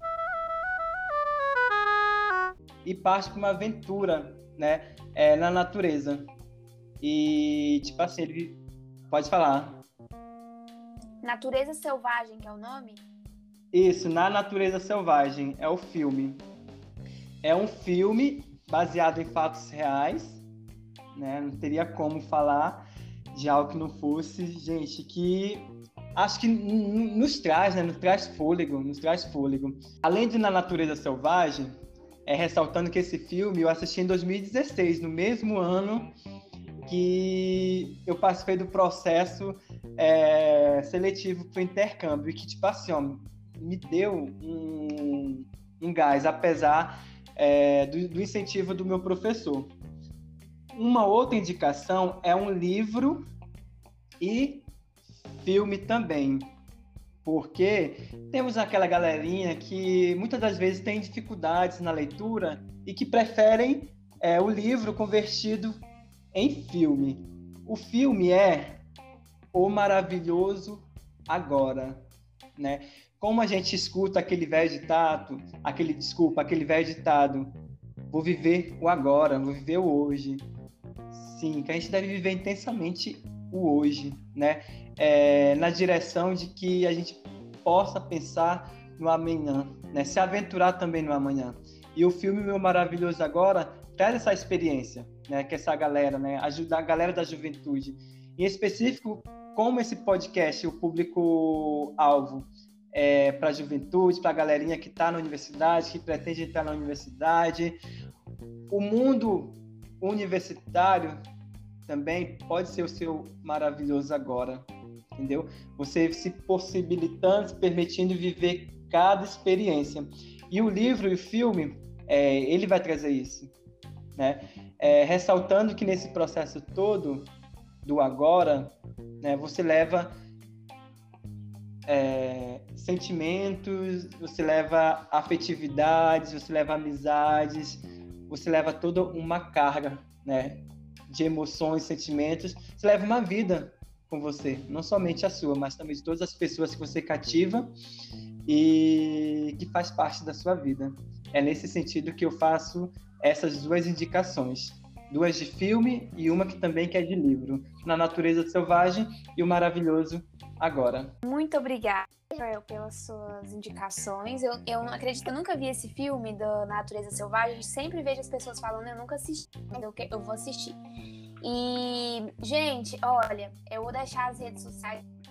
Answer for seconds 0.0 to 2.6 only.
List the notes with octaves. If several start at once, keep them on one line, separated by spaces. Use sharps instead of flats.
E5
E5
F#5
E5
E5
F#5
E5
F#5
D5
D5
C#5
B4
G#4
G#4
F#4